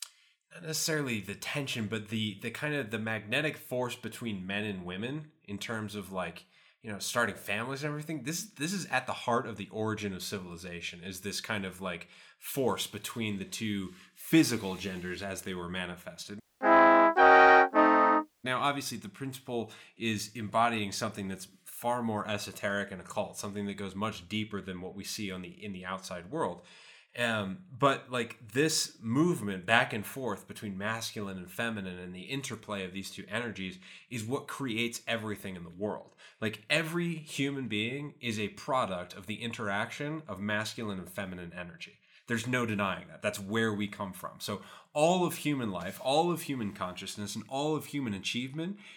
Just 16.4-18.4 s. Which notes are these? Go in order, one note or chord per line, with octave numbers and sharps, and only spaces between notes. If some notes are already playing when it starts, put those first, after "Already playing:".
G#3 C4 E4
C#4 F#4 A#4 D#5 G5
A3 C4 D#4